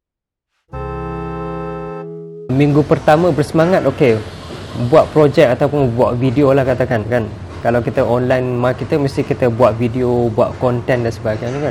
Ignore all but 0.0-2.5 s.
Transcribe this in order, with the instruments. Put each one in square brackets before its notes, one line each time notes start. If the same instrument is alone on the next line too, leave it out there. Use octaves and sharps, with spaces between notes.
[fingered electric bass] C2 [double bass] E3 [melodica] C4 A4 C5 [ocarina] G#4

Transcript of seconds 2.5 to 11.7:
minggu pertama bersemangat okey buat projek ataupun buat video lah katakan kan kalau kita online marketer mesti kita buat video buat konten dan sebagainya